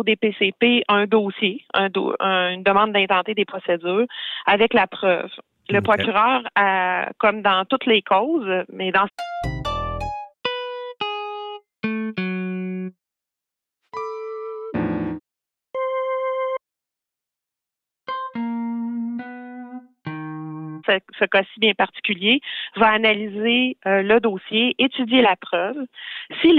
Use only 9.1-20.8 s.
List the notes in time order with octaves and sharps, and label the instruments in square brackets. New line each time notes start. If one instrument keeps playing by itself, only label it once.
[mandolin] F5
[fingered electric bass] A#1 C3 D#3 [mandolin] B5
[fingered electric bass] E1 [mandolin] D5 A5 D6
[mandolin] G#5
[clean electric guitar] B4
G#4
A3
F#3
[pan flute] A4 [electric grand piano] B5 D6
[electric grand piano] E2 F3 D4 [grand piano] A2 [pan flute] D#4
[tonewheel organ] C5
[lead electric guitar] C5
A#3
B3
D#3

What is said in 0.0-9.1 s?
DPCP un dossier, un une demande d'intenter des procédures avec la preuve. Le procureur, comme dans toutes les causes, mais dans